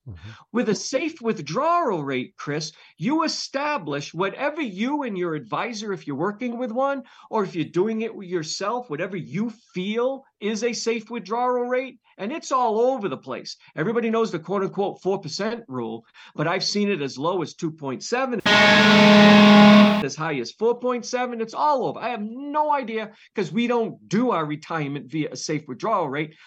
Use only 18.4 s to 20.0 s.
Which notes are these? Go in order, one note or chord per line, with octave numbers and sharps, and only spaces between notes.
G#3 A3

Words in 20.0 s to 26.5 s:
as high as 4.7. It's all over. I have no idea because we don't do our retirement via a safe withdrawal rate.